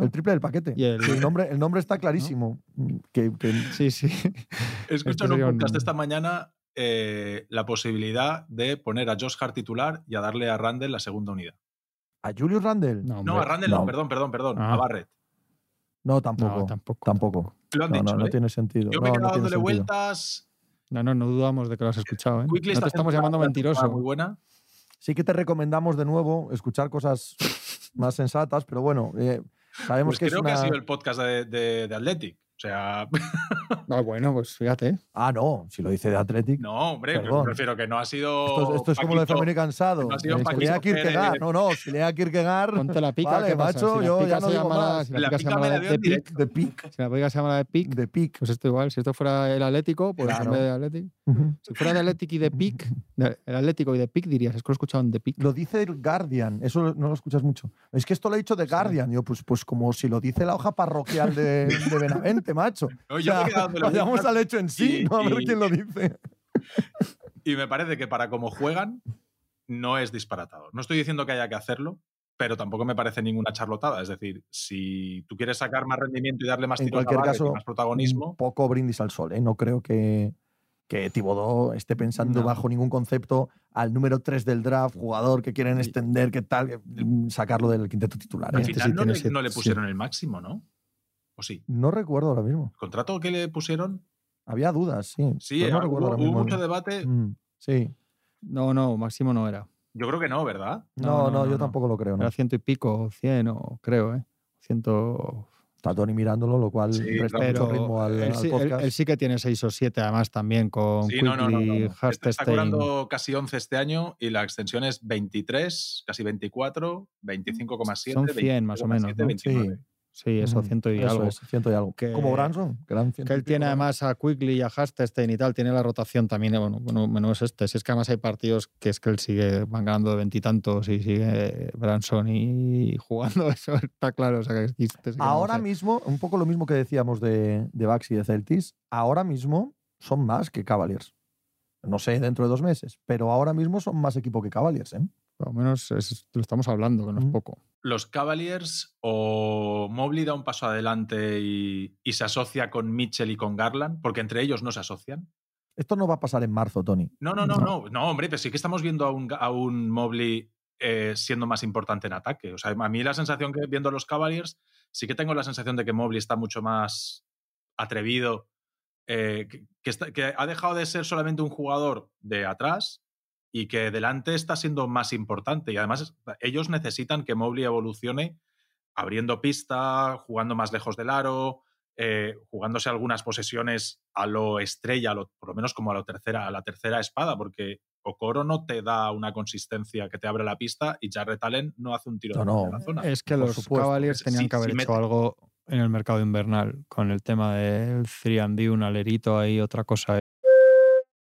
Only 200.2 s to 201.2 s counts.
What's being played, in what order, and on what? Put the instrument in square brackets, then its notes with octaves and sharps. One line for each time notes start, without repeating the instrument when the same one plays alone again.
[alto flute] C5